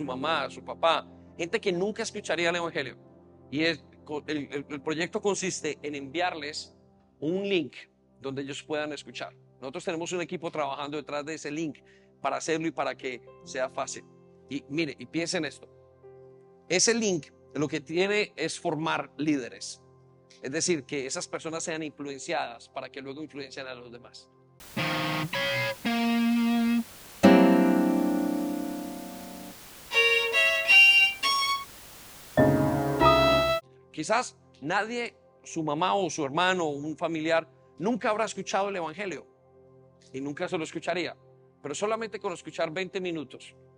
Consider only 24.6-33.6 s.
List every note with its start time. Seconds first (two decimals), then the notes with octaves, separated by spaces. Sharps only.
24.78 D#3 F3
25.34 C#5 B5
25.86 A#3
27.23 F#3 G3 A#3 C4 D4 E4
29.91 A#4 C#5
30.33 C#5 E5
30.66 G5 F7
31.23 C#6
32.37 F#1 D2 A#2 C#3 C4 D#4 D#5
33.01 C2 F4 E5 A5 D#6